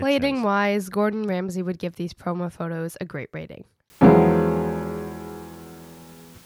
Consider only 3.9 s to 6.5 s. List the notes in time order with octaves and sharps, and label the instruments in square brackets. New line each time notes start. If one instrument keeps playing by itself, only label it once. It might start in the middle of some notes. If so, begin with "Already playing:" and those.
[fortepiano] E2 F3 F#3 G#3 B3 E4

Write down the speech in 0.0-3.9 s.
Plating wise, Gordon Ramsay would give these promo photos a great rating.